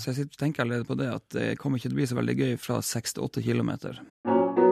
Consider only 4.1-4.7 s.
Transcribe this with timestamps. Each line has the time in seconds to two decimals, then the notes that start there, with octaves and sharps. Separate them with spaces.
4.25 A#2 F#3 C#4
4.56 F#3 B3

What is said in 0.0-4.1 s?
Så jeg sitter tenker allerede på det, at det kommer ikke til å bli så veldig gøy fra seks til åtte kilometer.